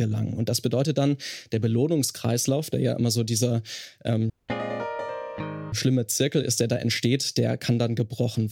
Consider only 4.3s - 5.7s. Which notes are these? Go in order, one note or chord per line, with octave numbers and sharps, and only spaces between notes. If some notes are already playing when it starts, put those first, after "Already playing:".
A#2 G#3 C4 F4 G#4 D5
D#5
D5
A#4
D5
C5
G#2 D#3 G#3